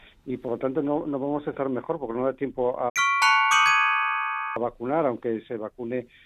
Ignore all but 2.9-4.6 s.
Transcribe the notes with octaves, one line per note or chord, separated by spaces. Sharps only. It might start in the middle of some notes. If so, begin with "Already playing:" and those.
C#6 F6 B6 D7
A5 B5 C#6 F#6 C#7 F7
D6 D#6 G6 C#7 D#7 F#7
G#6 D#7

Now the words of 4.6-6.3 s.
vacunar, aunque se vacune